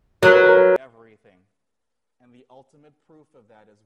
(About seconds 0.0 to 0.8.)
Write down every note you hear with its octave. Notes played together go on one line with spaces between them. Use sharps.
F#3 A#4
B4
A#4
A#4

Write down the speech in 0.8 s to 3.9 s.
everything. And the ultimate proof of that is